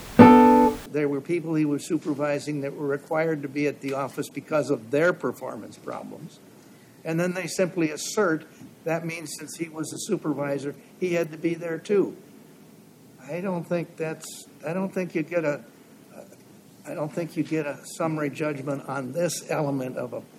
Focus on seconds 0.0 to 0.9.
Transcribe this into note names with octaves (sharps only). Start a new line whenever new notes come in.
B3 D4 A4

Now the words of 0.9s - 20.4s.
There were people he was supervising that were required to be at the office because of their performance problems, and then they simply assert that means since he was a supervisor, he had to be there too. I don't think that's. I don't think you get a. I don't think you get a summary judgment on this element of a